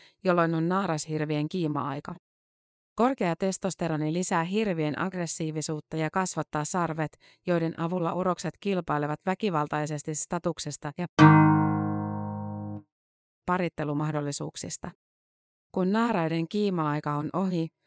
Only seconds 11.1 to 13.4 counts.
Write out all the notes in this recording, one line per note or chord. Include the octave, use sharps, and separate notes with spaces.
G#2 D#3